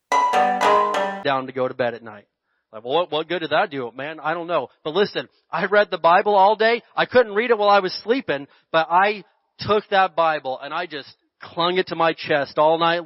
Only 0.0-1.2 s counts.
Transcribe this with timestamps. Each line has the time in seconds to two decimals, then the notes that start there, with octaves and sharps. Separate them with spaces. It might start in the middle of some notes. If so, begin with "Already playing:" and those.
0.12 B5
0.33 G3 B3
0.61 D#3 G#3 B5
0.94 G3